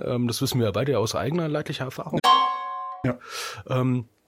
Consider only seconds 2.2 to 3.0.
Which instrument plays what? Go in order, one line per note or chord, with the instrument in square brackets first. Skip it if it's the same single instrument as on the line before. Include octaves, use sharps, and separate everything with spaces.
[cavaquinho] C#5 F#5 C6 C#6